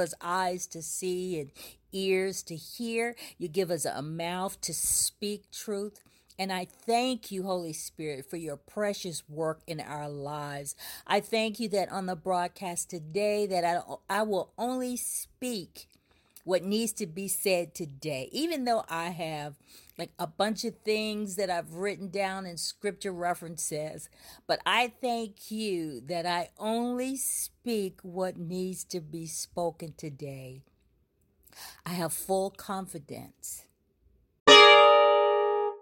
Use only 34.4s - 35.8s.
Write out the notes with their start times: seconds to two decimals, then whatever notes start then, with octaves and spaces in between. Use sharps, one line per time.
34.47 G#4 A#4 D5